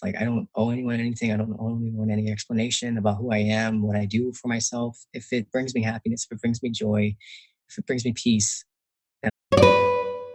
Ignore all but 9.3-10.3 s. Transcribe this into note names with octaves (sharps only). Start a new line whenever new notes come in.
C#5
D5
B4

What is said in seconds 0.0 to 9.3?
Like I don't owe anyone anything. I don't owe anyone any explanation about who I am, what I do for myself. If it brings me happiness, if it brings me joy, if it brings me peace, then